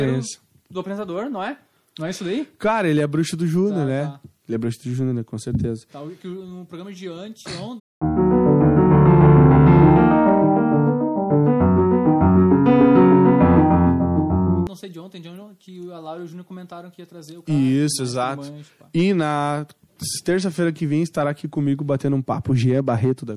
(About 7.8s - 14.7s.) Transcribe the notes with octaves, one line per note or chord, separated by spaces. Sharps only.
D#2
F#3
B3
D3
D#2
F#3
D2
F3
D2
C3
D2
F3
D#3
A#3
D#4
G3
D#3
A#3
D3
B3
D#4
G3
D3
B3
F#2
F#3
B3
D#3
F#2
F#3
C#3
B3
C#3
F#3
C#3
B3
F2
D#3
F2
C3
F2
D#3
F#2
F3